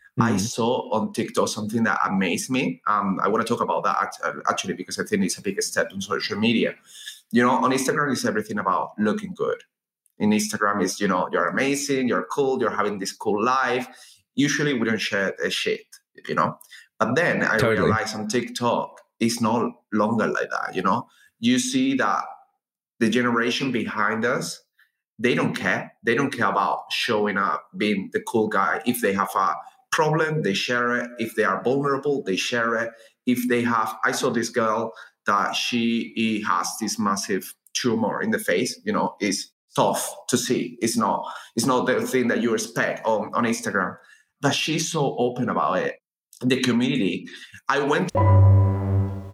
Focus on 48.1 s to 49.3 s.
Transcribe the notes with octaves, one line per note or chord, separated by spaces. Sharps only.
G2 C#5 B5